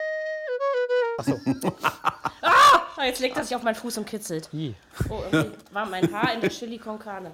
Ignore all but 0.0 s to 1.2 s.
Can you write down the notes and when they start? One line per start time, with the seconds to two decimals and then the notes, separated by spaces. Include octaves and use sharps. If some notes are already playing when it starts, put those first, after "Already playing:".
Already playing: D#5
0.47 B4
0.59 C#5
0.73 B4
0.88 B4
1.02 A#4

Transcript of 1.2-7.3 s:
Achso. Ah, jetzt legt er sich auf meinen Fuß und kitzelt. I. Oh, irgendwie war mein Haar in der Chili con Carne.